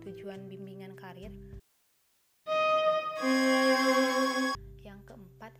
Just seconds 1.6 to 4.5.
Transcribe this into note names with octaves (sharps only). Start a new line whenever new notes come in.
D#5
C4 C#6 G#6